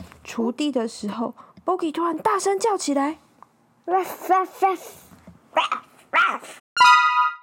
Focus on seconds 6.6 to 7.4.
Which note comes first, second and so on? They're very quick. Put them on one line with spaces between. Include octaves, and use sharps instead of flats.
F6 B5 D#6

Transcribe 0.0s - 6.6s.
锄地的时候。Bogi 突然大声叫起来，ruff ruff ruff ruff ruff